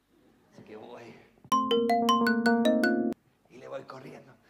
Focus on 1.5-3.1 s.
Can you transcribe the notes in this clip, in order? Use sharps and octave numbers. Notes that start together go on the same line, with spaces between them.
A3 C4 C6
A#4
A#3
F5
A#3
C6
A#3
A3 F#6
A#3 F#6
C4 D#4 D#5
C#4 F4 F#6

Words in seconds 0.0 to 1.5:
Así que voy